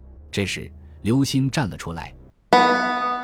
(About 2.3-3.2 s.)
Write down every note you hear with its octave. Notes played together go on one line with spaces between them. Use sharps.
B3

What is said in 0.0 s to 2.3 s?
这时，刘歆站了出来，